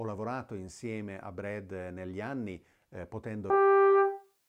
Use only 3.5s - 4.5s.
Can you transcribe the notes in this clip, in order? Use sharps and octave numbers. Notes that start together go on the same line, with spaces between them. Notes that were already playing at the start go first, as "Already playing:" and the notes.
Already playing: G4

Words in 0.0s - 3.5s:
lavorato insieme a Brad negli anni eh, potendo